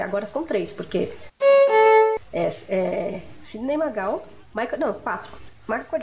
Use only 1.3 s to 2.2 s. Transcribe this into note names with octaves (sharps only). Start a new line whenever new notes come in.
C#5
A4